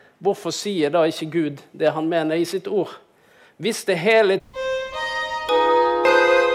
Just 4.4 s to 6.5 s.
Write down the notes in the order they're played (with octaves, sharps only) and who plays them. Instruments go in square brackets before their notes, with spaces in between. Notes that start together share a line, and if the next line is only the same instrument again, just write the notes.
[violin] C5
D#5 A#5
[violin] D#4 [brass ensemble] F4 G#4 [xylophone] B4 G#5 D#6
[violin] B4 D#6 [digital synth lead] C5 [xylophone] A5 F#6 G6